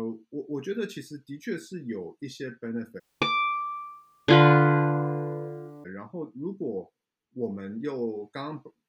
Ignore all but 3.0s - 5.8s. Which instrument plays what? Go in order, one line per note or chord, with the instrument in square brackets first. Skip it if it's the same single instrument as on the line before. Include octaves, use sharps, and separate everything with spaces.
[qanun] D6
D3 F4 B4